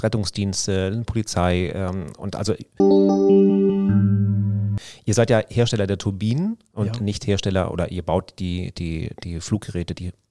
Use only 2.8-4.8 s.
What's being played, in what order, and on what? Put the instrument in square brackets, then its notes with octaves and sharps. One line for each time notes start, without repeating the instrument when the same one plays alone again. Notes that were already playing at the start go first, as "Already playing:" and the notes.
Already playing: [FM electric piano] G3 D4 G4
D4
G4
G3
G3
G3
G#2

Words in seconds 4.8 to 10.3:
ihr seid ja Hersteller der Turbinen und ja. nicht Hersteller oder ihr baut die, die, die Fluggeräte, die